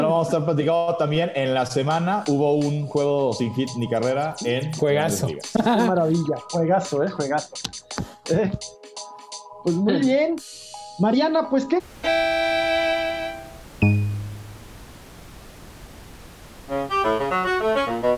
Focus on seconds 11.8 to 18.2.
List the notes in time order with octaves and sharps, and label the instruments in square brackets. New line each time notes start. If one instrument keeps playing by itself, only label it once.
[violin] E4 G5
[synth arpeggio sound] G#2 D#7
[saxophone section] C#3
G4
A2
C#3
F#3
F#4
A3
C#4
A#2
B2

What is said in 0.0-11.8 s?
lo vamos a estar platicando también. En la semana hubo un juego sin hit ni carrera en Juegazo. Qué maravilla, juegazo, eh, juegazo. Eh. Pues muy bien. Mariana, pues qué